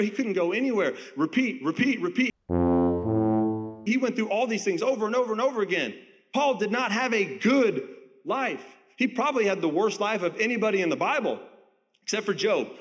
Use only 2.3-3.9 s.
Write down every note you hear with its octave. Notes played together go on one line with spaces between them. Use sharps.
F2
A2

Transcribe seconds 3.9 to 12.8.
He went through all these things over and over and over again. Paul did not have a good life. He probably had the worst life of anybody in the Bible, except for Job.